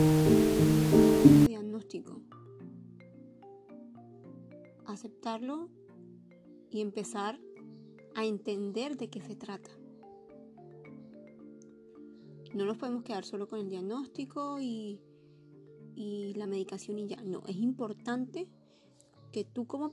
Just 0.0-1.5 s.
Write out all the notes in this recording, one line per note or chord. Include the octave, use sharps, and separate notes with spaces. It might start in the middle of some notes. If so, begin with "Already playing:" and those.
Already playing: D#3
A3 D#4 G4
D#3
A3 D#4 G4
D3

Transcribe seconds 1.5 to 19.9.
diagnóstico. Aceptarlo y empezar a entender de qué se trata. No nos podemos quedar solo con el diagnóstico y, y la medicación y ya. No, es importante que tú como